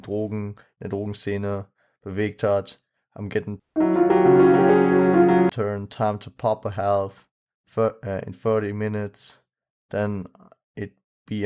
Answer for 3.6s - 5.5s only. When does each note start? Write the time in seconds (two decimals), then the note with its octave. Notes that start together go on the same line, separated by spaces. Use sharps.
3.76 D#4
3.80 F#3 E4
3.95 F#3 F4
4.09 F#3 G4
4.25 C#3 F#4
4.36 F4
4.39 C#4
4.47 F#4
4.54 F#3 G4
4.69 C#4 G#4
4.84 F#3
4.91 F#4
4.99 F#3
5.13 F#3 F4
5.29 F#3